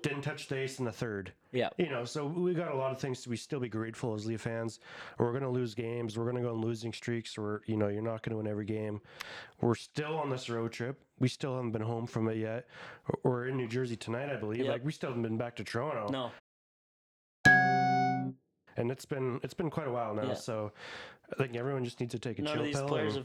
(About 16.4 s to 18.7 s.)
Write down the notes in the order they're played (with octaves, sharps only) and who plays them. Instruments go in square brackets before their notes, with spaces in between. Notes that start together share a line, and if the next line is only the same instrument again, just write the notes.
[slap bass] C3 F#3 G3 [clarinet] F#5 [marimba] G#6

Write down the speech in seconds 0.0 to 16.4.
didn't touch the ice in the third. Yeah. You know, so we got a lot of things to be still be grateful as Leaf fans. We're going to lose games. We're going to go on losing streaks. Or, you know, you're not going to win every game. We're still on this road trip. We still haven't been home from it yet. We're in New Jersey tonight, I believe. Yep. Like, we still haven't been back to Toronto. No.